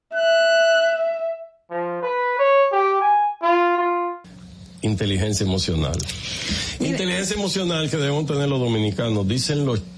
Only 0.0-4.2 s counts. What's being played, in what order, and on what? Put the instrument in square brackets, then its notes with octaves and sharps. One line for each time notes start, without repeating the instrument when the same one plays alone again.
[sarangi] E5 [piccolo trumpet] F#6
[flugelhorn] F3
B4
C#5
G4
G#5
F4
F4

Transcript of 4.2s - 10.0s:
inteligencia emocional. Inteligencia emocional que debemos tener los dominicanos, dicen los